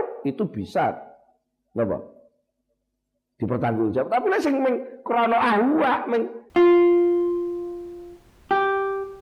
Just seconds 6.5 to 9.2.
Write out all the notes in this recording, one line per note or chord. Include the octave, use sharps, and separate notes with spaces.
F4
G4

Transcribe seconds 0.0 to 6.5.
itu bisa. Napa? Dipertanggungjawab. Tapi nek sing ming krana ahwa, ming